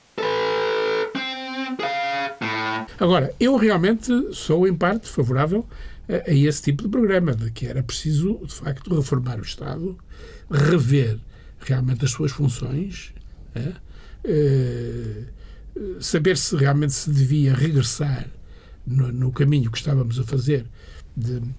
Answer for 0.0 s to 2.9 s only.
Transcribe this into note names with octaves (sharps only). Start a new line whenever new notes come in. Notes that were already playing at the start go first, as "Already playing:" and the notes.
A4 B4
C4
G#4 F5
A2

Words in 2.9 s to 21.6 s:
Agora, eu realmente sou, em parte, favorável a, a esse tipo de programa, de que era preciso, de facto, reformar o Estado, rever realmente as suas funções, é? Uh, saber se realmente se devia regressar no, no caminho que estávamos a fazer de